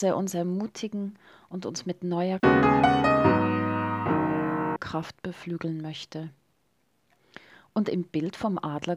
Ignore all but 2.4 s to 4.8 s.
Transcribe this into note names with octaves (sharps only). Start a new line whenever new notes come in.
D#2 C#3 G#3 B3 F#4
G#4
F#5
D#5
G#2 F#3 B3
F#1 F#2 D#3